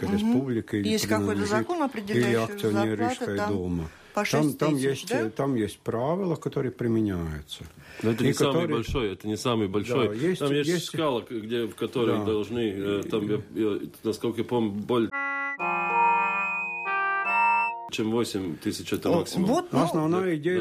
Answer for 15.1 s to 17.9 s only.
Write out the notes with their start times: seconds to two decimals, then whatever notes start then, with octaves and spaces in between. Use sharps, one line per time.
15.13 C#4 B6
15.60 F3 G3 F4 G#5 D#7
15.90 A#4
16.86 G4
17.25 G3 F5 A#5 E7